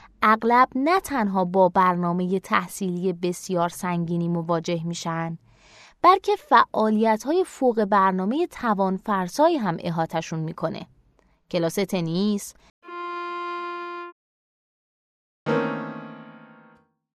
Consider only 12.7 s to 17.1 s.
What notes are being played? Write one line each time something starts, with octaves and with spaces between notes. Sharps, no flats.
F4
D#3 E3 A3 A#3 C4 C#4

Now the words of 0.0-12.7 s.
اغلب نه تنها با برنامه تحصیلی بسیار سنگینی مواجه میشن بلکه فعالیت های فوق برنامه توانفرسایی هم احاتشون می‌کنه. کلاس تنیس،